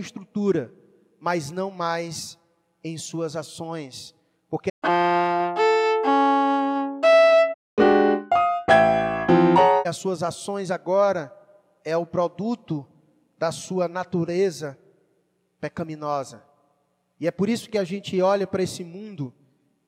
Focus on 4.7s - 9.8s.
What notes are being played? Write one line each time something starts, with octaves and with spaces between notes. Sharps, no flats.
F3
A4
C#4
E5
G#3 D4 F#4 G4
F5 D#6
A1 E5 G5 G#6
E3 F3 C4
G#4 C#5 F#5 A5 A#5